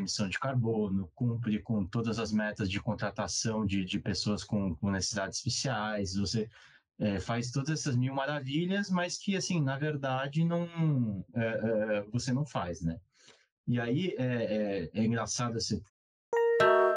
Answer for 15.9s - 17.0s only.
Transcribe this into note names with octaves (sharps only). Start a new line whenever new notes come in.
A#4 A#5
A3 F#4 D#5 E6 G6